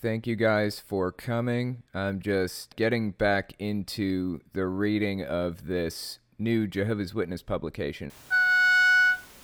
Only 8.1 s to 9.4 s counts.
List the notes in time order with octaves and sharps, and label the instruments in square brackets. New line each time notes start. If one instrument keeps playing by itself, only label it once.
[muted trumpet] F#5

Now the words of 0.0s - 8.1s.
Thank you guys for coming. I'm just getting back into the reading of this new Jehovah's Witness publication.